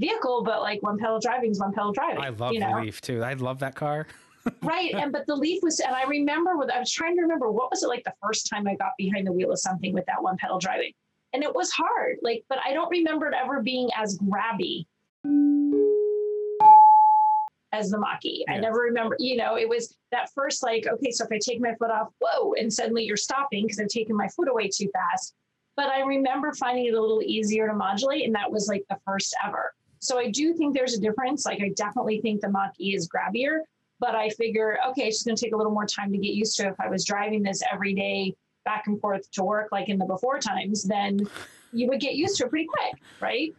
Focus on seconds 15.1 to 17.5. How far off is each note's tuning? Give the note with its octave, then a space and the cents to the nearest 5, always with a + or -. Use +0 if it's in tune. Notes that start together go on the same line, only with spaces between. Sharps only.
D4 -30
G#4 +10
A5 -40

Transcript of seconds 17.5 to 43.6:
as the Mach-E. Yeah. I never remember, you know, it was that first like, okay, so if I take my foot off, whoa, and suddenly you're stopping because I've taken my foot away too fast. But I remember finding it a little easier to modulate, and that was like the first ever. So I do think there's a difference. Like I definitely think the Mach-E is grabbier, but I figure, okay, it's just going to take a little more time to get used to. If I was driving this every day back and forth to work like in the before times, then you would get used to it pretty quick, right?